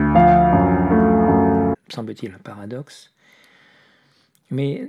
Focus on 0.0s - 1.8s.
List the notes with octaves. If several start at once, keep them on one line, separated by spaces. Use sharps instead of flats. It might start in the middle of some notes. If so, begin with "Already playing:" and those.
Already playing: D2
F3 F5
F#2
A3
F#2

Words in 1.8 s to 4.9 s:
semble-t-il, un paradoxe. Mais